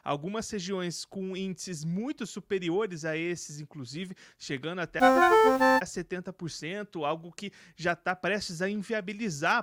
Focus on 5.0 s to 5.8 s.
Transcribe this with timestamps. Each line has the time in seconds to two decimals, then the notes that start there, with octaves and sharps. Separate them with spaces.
5.01 C4 F#5
5.16 F4
5.21 F#5
5.31 A4
5.45 C4
5.60 C4 A5